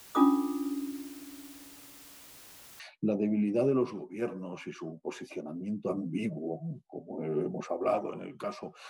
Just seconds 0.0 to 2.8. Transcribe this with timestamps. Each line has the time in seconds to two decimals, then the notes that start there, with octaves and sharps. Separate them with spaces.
0.15 C#4 D4 F4 A4 D6 D#6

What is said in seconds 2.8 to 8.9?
la debilidad de los gobiernos y su posicionamiento ambiguo, como hemos hablado en el caso